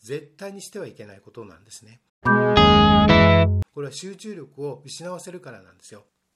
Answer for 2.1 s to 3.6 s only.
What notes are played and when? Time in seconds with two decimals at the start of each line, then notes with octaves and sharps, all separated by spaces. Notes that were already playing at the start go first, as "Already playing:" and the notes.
2.25 B2 G#3 B5 D6 G6
2.57 F#1 D#2 C#3 G#4
3.09 F#2 E3 E4